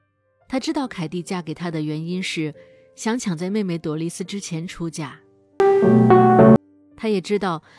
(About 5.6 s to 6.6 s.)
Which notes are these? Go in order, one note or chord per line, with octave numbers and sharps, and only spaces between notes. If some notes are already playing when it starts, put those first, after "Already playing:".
Already playing: G4
B2 F#3 A3
F#4
C#3 F#3 A3